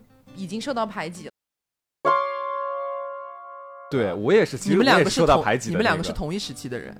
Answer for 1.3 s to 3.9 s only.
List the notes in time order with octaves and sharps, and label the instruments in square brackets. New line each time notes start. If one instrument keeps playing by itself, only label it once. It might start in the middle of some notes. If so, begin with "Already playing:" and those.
[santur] C#5 F5 C6 D6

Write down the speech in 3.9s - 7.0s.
对我也是，其你们两实我也个受到排挤的、你们两个是。同一时期的人。